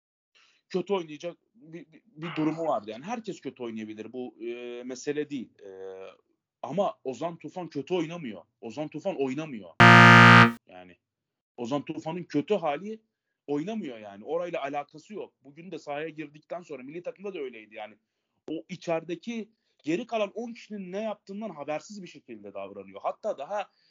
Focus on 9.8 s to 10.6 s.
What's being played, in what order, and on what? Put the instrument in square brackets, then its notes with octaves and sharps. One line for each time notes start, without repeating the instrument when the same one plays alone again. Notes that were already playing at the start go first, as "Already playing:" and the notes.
Already playing: [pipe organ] A#2 F3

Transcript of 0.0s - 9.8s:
Kötü oynayacak bir, bir, bir durumu vardı. Yani herkes kötü oynayabilir. Bu e, mesele değil. E, ama Ozan Tufan kötü oynamıyor. Ozan Tufan oynamıyor